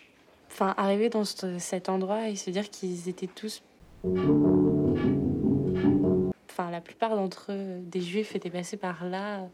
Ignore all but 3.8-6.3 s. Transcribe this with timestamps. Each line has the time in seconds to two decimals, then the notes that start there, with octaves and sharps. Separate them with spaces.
4.04 F#2
4.23 D3 A3
4.44 F#2
4.64 D3 A3
4.84 E2
5.04 C#3 G3
5.23 E2
5.43 C#3 G3
5.64 F#2
5.83 C#3 G3 D4 G4
6.03 F#2